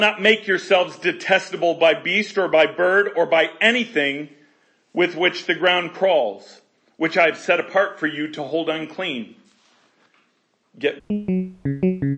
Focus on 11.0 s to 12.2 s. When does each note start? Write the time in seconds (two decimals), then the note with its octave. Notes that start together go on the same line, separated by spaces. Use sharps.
11.10 G#3
11.28 F#3
11.65 C#3
11.83 F#3
12.02 C#3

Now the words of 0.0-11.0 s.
not make yourselves detestable by beast or by bird or by anything with which the ground crawls, which I have set apart for you to hold unclean. Get